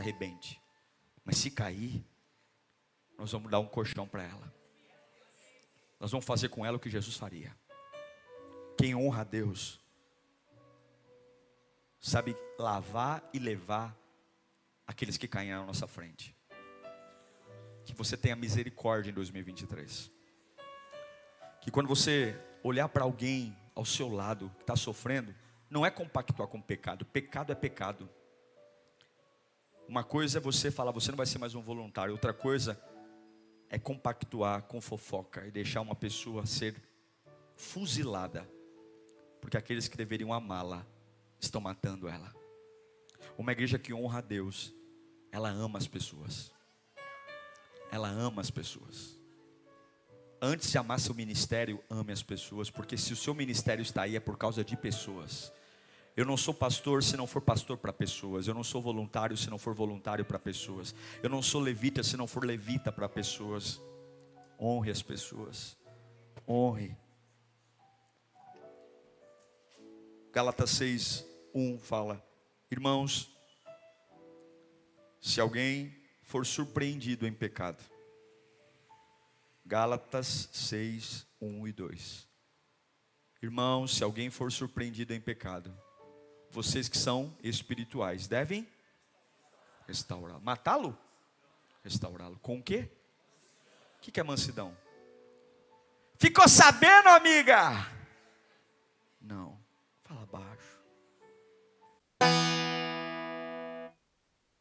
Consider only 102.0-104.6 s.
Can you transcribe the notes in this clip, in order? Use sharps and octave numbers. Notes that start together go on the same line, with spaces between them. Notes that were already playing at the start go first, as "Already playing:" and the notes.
E3 B3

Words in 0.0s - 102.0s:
arrebente. Mas se cair, nós vamos dar um colchão para ela. Nós vamos fazer com ela o que Jesus faria. Quem honra a Deus, sabe lavar e levar aqueles que caem na nossa frente. Que você tenha misericórdia em 2023. Que quando você olhar para alguém ao seu lado, que está sofrendo, não é compactuar com o pecado. Pecado é pecado. Uma coisa é você falar, você não vai ser mais um voluntário. Outra coisa é compactuar com fofoca e deixar uma pessoa ser fuzilada. Porque aqueles que deveriam amá-la estão matando ela. Uma igreja que honra a Deus, ela ama as pessoas. Ela ama as pessoas antes de amar seu ministério, ame as pessoas, porque se o seu ministério está aí é por causa de pessoas. Eu não sou pastor se não for pastor para pessoas. Eu não sou voluntário se não for voluntário para pessoas. Eu não sou levita se não for levita para pessoas. Honre as pessoas. Honre. Gálatas 6, 1 fala: Irmãos, se alguém for surpreendido em pecado, Gálatas 6, 1 e 2. Irmãos, se alguém for surpreendido em pecado, vocês que são espirituais devem restaurá-lo. Matá-lo? Restaurá-lo. Com o quê? O que é mansidão? Ficou sabendo, amiga? Não. Fala baixo.